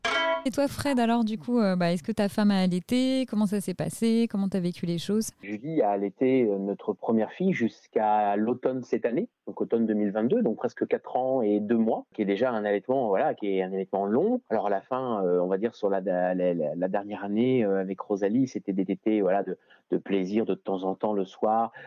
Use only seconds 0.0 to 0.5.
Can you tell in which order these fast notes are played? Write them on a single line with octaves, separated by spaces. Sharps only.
A#3 A3 C#4 E4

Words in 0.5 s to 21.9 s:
Et toi, Fred, alors, du coup, euh, bah, est-ce que ta femme a allaité? Comment ça s'est passé? Comment t'as vécu les choses? Julie a allaité euh, notre première fille jusqu'à l'automne cette année donc automne 2022, donc presque 4 ans et 2 mois, qui est déjà un allaitement, voilà, qui est un allaitement long. Alors à la fin, euh, on va dire sur la, la, la, dernière année euh, avec Rosalie, c'était des tétés, voilà, de, de, plaisir de temps en temps le soir,